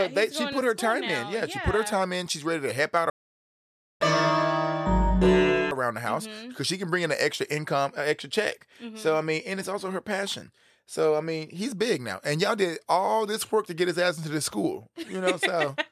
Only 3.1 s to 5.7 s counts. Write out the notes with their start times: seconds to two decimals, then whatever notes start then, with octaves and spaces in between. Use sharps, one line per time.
4.01 D#3 E4 D5
4.86 G#1 F#3 A#5
5.21 D3 F#4 B4 E5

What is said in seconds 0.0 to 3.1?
but they, she put her time in. Yeah, she put her time in. She's ready to help out